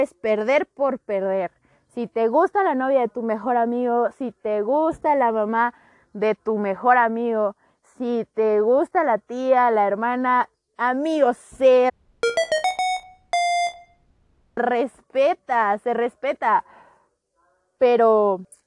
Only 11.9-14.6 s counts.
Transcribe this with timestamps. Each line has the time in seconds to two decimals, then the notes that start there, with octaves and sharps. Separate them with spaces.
12.23 A#4
12.37 E5
12.52 D#5
12.64 F#5
12.79 F#5
13.33 F5